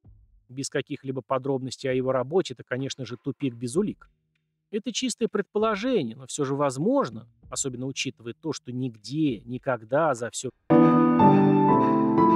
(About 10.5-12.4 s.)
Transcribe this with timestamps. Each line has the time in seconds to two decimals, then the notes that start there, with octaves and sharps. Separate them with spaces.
10.70 E3 B3 D4
11.19 D3 G3 D4 A5
11.68 B2 A3 C4 E4 B5
12.18 F3 A3 E4 B5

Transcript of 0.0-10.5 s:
Без каких-либо подробностей о его работе это, конечно же, тупик без улик. Это чистое предположение, но все же возможно, особенно учитывая то, что нигде, никогда за все